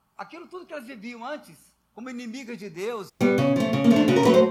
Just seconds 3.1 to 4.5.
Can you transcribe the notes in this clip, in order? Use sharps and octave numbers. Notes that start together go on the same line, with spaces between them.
G3 B3
C#3
F3 A3
C#3
A#3
F3 A3
D4
C#3 F#4
A#4
F#3 A3 B4
C5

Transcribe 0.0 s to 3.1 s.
aquilo tudo que elas viviam antes, como inimigas de Deus,